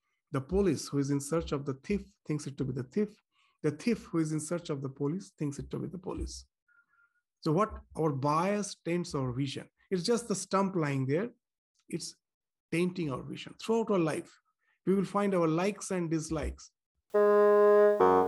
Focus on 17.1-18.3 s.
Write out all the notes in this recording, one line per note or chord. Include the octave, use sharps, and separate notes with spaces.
G#3
F#2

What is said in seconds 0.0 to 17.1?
the police who is in search of the thief thinks it to be the thief the thief who is in search of the police thinks it to be the police so, what our bias taints our vision. It's just the stump lying there, it's tainting our vision. Throughout our life, we will find our likes and dislikes